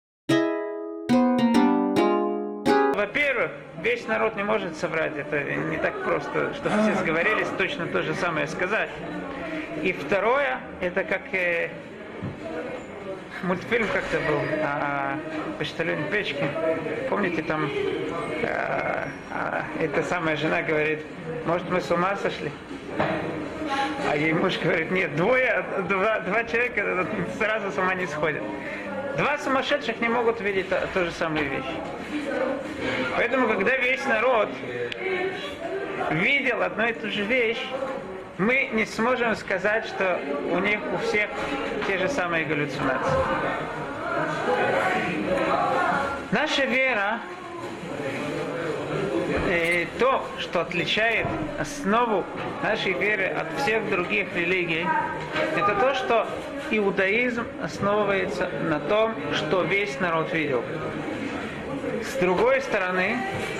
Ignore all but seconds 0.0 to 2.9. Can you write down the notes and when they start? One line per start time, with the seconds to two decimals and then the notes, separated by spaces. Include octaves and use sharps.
0.29 E4 G#4 D#5 E5
1.09 B3 C5
1.39 A#3
1.54 G3 B3 D4
1.96 G#3 F4
2.66 C#4 G4 G#4 B4